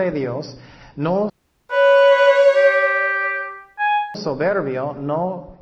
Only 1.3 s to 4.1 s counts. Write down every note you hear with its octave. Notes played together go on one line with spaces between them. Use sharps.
B4 C#5
G4
G#5